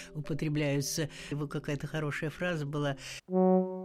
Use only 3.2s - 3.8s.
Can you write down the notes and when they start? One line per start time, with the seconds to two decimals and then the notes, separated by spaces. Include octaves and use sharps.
3.31 F#3